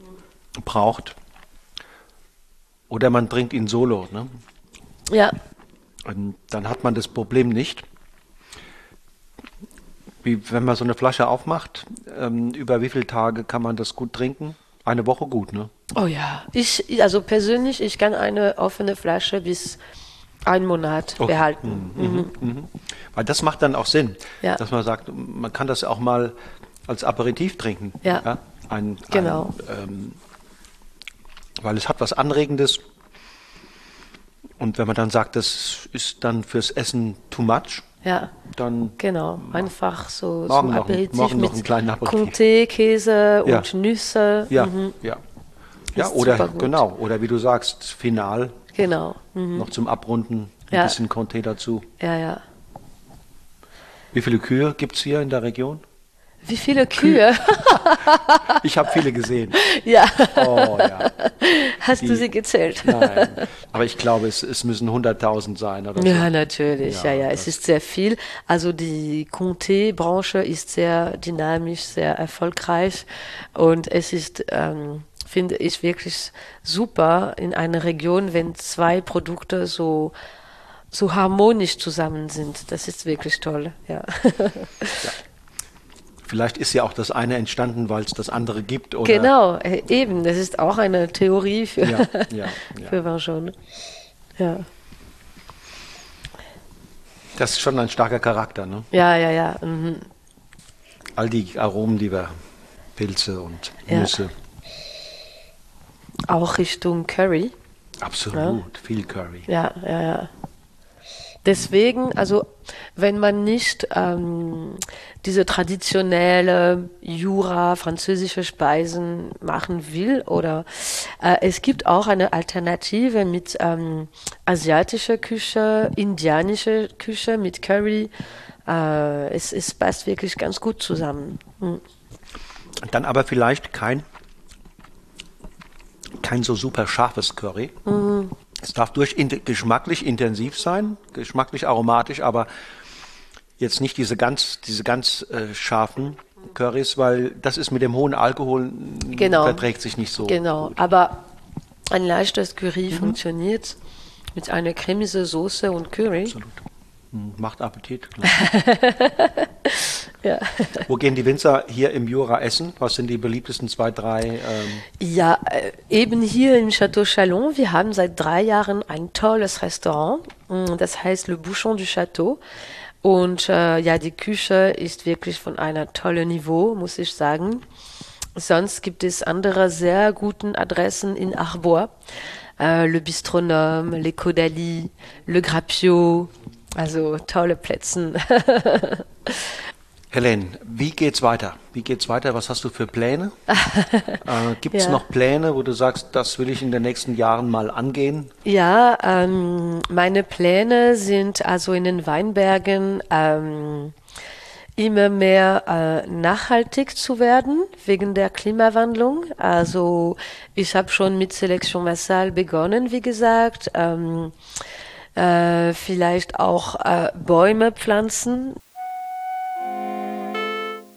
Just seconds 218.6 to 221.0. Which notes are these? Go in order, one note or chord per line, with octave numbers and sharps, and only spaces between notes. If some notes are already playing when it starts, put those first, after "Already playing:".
F#5
G#3 C4 F4
A4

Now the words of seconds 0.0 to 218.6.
braucht. Oder man trinkt ihn solo. Ne? Ja, Und dann hat man das Problem nicht. Wie wenn man so eine Flasche aufmacht, ähm, über wie viele Tage kann man das gut trinken? Eine Woche gut, ne? oh ja. Ich, also persönlich, ich kann eine offene Flasche bis einen Monat Okay. behalten. Mhm. Weil das macht dann auch Sinn, Ja. dass man sagt, man kann das auch mal als Aperitif trinken. Ja. Ein, Genau. Ein, ähm, weil es hat was Anregendes. Und wenn man dann sagt, das ist dann fürs Essen too much, Ja, dann genau. Einfach so Morgen zum noch ein- Aperitif morgen noch mit einen kleinen Aperitif. Comté, Käse Ja. und Nüsse. ja, Mhm. ja. Ja, Ist oder genau, oder wie du sagst, final Genau. Mhm. noch zum Abrunden ein Ja. bisschen Comté dazu. Ja, ja. Wie viele Kühe gibt es hier in der Region? Wie viele Kühe? Ich habe viele gesehen. ja. Oh ja. Hast Die- du sie gezählt? Nein, aber ich glaube, es, es müssen 100.000 sein oder so. Ja, natürlich. Ja, Ja, ja, es ist sehr viel. Also die Comté-Branche ist sehr dynamisch, sehr erfolgreich und es ist, ähm, finde ich, wirklich super in einer Region, wenn zwei Produkte so so harmonisch zusammen sind. Das ist wirklich toll. Ja. Vielleicht ist ja auch das eine entstanden, weil es das andere gibt. Oder genau, äh, eben. Das ist auch eine Theorie für, Ja, ja, ja. für Vin Ja. Das ist schon ein starker Charakter. Ne? ja, ja, ja. Mhm. All die Aromen, die wir, Pilze und. Nüsse. Auch Richtung Curry. Absolut, viel Curry. Ja, ja, ja. Deswegen, also wenn man nicht ähm, diese traditionelle Jura, französische Speisen machen will oder Äh, es gibt auch eine Alternative mit ähm, asiatischer Küche, indianischer Küche mit Curry. Äh, es, es passt wirklich ganz gut zusammen. Mhm. Dann aber vielleicht kein, kein so super scharfes Curry. Mhm. Es darf durch in, geschmacklich intensiv sein, geschmacklich aromatisch, aber jetzt nicht diese ganz, diese ganz äh, scharfen Currys, weil das ist mit dem hohen Alkohol genau. verträgt sich nicht so. Genau, gut. aber ein leichtes Curry mhm. funktioniert mit einer cremige Soße und Curry. Absolut. Hm, macht Appetit. ja. Wo gehen die Winzer hier im Jura essen? Was sind die beliebtesten zwei, drei? Ähm ja, äh, eben hier im Château Chalon. Wir haben seit drei Jahren ein tolles Restaurant. Hm, das heißt Le Bouchon du Château. Und äh, ja, die Küche ist wirklich von einer tollen Niveau, muss ich sagen. Sonst gibt es andere sehr guten Adressen in Arbois. Äh, Le Bistronome, Le Caudalie, Le Grappio. Also tolle Plätze. Helene, wie geht's weiter? Wie geht's weiter? Was hast du für Pläne? äh, Gibt es ja. noch Pläne, wo du sagst, das will ich in den nächsten Jahren mal angehen? Ja, ähm, meine Pläne sind also in den Weinbergen ähm, immer mehr äh, nachhaltig zu werden wegen der Klimawandlung. Also ich habe schon mit Selection Massal begonnen, wie gesagt. Ähm, äh, vielleicht auch äh, Bäume pflanzen.